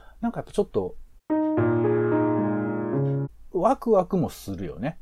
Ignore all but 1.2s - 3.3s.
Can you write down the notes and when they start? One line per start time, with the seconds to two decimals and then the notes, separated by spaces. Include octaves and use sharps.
1.30 D#4
1.57 A#2
1.84 G#4
2.12 D#4
2.38 G#3
2.66 D#4
2.93 C#3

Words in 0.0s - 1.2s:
なんかやっぱちょっと